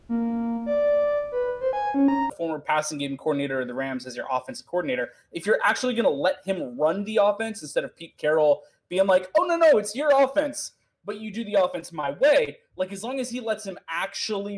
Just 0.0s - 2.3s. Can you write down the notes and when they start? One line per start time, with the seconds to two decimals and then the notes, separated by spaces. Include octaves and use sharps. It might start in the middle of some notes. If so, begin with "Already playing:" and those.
0.09 A#3
0.66 D5
1.32 B4
1.61 C5
1.73 G#5
1.94 C#4
2.08 A#5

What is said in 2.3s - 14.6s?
former passing game coordinator of the Rams as your offensive coordinator, if you're actually going to let him run the offense instead of Pete Carroll being like, oh, no, no, it's your offense, but you do the offense my way, like as long as he lets him actually